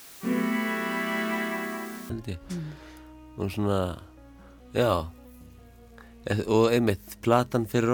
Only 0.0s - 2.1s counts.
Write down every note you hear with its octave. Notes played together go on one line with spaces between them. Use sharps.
F#3 G3 A3 B3 E4 F#4